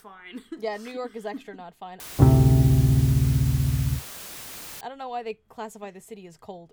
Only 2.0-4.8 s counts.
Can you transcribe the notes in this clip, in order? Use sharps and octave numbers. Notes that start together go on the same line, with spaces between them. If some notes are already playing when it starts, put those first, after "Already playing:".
A1 D2 A2 C3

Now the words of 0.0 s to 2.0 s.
fine. Yeah, New York is extra not fine.